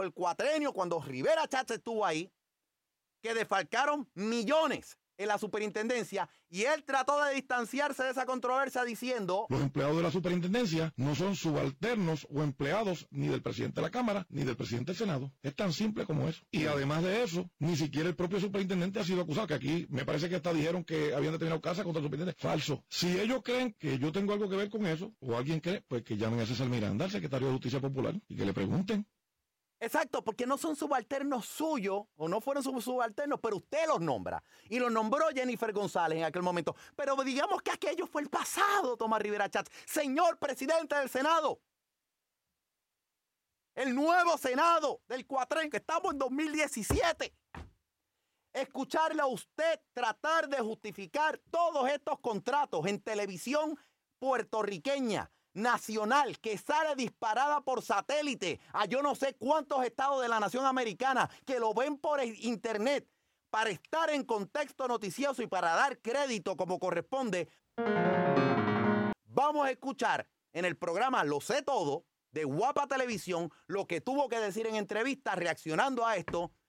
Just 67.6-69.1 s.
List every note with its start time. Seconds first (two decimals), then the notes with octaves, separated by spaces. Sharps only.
67.78 A#3
67.86 G#3
67.96 F3
68.05 F#3
68.13 F3
68.25 C#3
68.36 C3
68.49 A#2
68.57 G#2
68.67 G#2
68.76 A#2
68.84 G#3